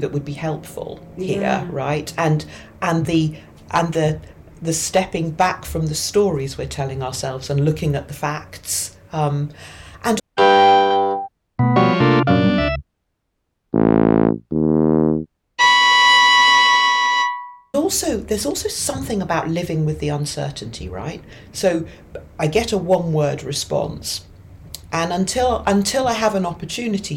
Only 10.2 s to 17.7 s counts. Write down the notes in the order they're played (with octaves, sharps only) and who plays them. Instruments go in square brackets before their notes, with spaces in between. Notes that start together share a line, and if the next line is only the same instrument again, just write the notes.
[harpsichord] G2 [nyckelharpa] G5
[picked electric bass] B2 A3 [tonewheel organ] B3
[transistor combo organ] F3 C#5 [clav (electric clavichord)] G3 F#4
[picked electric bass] C3 [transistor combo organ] A3 A#3 [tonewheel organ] D4 F4
[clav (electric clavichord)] F#2 F5 [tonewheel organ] A#2 [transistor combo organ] D4
[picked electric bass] G3 B3
[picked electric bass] C#2 [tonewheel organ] E5
[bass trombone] A1
D#2
[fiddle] B5 C#6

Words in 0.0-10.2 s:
that would be helpful here, Yeah. right? And and the and the the stepping back from the stories we're telling ourselves and looking at the facts. Um, and